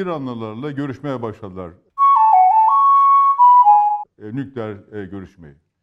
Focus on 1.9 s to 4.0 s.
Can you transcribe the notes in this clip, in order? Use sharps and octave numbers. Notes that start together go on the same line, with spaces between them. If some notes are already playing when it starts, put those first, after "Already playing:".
C#6
A5
F#5
A5
C#6
B5
G#5